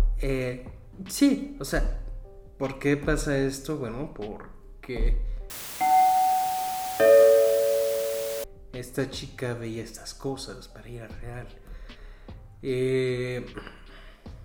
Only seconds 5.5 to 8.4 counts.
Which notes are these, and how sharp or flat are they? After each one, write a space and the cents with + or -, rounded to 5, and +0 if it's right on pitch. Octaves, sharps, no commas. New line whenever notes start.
F#5 +20 A5 +30
A4 +30 C#5 +30 E5 +0